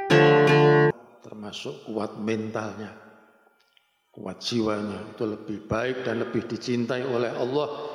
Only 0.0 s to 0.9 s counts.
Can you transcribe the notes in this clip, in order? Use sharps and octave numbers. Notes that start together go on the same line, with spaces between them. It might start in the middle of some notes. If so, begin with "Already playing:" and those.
Already playing: G4
D3 F3 A3 C#5 E5
D3 A3